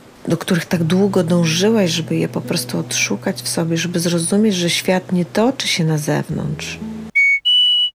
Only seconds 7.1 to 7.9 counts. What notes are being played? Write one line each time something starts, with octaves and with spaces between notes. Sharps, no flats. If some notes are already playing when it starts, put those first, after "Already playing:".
C#7
F#7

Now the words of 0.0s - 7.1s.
do których tak długo dążyłeś, żeby je po prostu odszukać w sobie, żeby zrozumieć, że świat nie toczy się na zewnątrz.